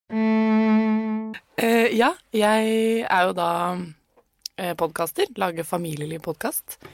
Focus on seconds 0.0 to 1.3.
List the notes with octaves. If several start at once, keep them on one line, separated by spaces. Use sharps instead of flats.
A3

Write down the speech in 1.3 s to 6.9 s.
Eh, ja, jeg er jo da eh, podkaster, lager familielig podkast.